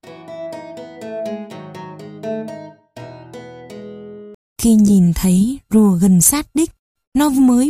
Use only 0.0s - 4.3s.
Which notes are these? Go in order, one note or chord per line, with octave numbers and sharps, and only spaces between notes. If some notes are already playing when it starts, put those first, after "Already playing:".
F#2 E3 F#4
E4
D#4
B3
A3
G#3
G#2 D#3 F#3
F#3
G#3
A3
D#4
E2 B2 D#4
B3
G#3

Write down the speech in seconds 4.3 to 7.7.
khi nhìn thấy rùa gần sát đích, nó mới